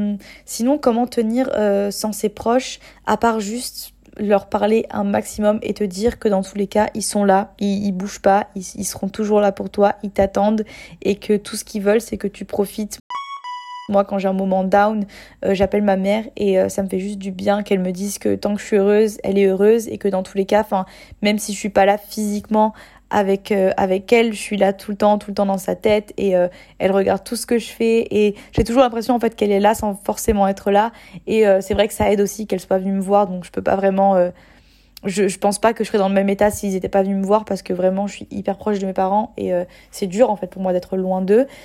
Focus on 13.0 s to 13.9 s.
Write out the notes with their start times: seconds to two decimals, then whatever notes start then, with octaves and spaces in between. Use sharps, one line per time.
13.10 B5
13.15 C#6
13.44 B5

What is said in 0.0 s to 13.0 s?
sinon comment tenir sans ses proches à part juste leur parler un maximum et te dire que dans tous les cas, ils sont là, ils, bougent pas, ils, seront toujours là pour toi, ils t'attendent et que tout ce qu'ils veulent, c'est que tu profites.